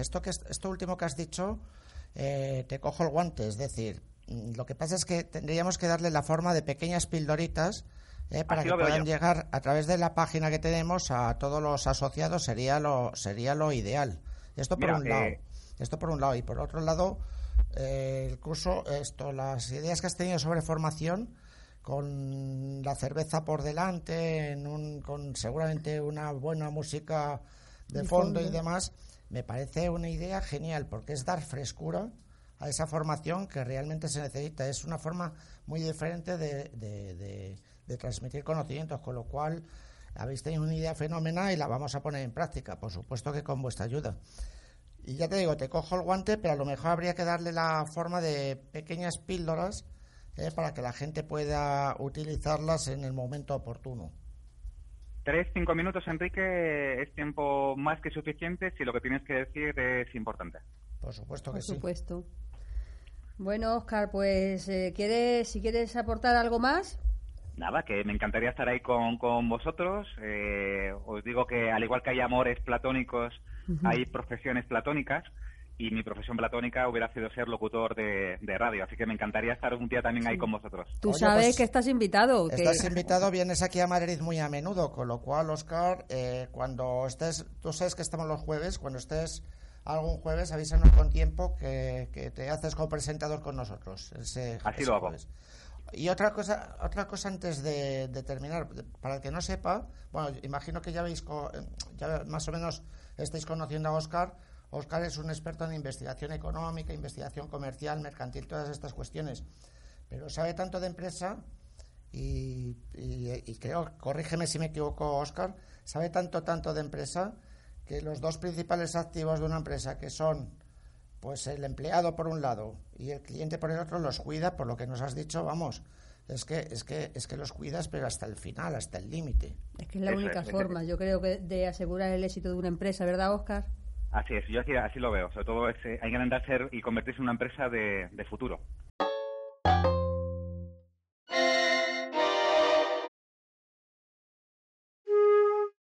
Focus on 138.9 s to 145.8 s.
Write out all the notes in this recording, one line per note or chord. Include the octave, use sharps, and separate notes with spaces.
A4 C#5
F2 G4 F#5 G#5
C5
C4 F4 E5 F#6 A#6 C7
D#4 F4 G4 B4 D5 D#5
G#4